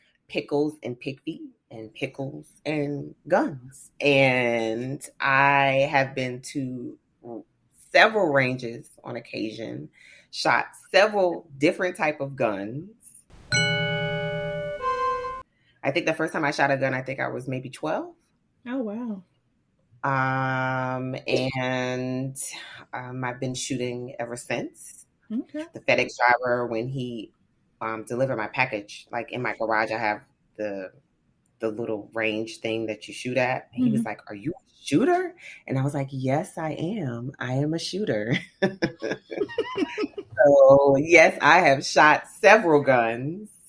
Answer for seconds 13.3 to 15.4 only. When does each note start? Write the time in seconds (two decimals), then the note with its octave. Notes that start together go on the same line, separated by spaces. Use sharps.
13.52 B2 D#3 E3 G#4 D5 F#6 C#7 F#7
14.80 B4 C5 C6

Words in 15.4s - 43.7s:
I think the first time I shot a gun, I think I was maybe 12. Oh, wow. Um, and um, I've been shooting ever since. Okay. The FedEx driver, when he um, delivered my package, like in my garage, I have the the little range thing that you shoot at. He mm-hmm. was like, "Are you a shooter?" And I was like, "Yes, I am. I am a shooter." so yes, I have shot several guns